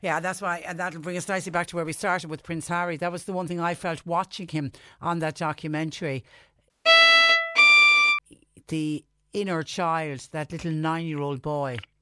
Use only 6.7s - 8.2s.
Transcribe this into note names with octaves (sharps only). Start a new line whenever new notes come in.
E5
D6